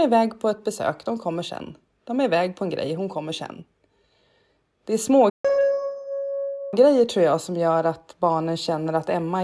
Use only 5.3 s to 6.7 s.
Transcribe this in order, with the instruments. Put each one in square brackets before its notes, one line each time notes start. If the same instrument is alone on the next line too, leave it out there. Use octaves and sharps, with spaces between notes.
[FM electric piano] C#5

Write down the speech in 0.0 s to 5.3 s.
iväg på ett besök, de kommer sen. De är iväg på en grej, hon kommer sen. Det är små